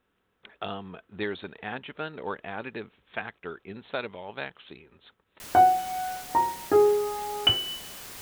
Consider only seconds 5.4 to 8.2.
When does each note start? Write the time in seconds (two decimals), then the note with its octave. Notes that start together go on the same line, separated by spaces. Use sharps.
5.55 F#5
6.35 A#5
6.72 G#4
7.47 F#7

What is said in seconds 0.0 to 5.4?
um, there's an adjuvant or additive factor inside of all vaccines,